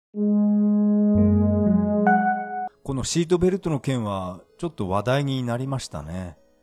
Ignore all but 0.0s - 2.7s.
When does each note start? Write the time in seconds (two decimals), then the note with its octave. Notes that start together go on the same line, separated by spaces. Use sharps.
0.16 G#3
1.15 F#2 A#3
1.66 F#3
2.07 F#5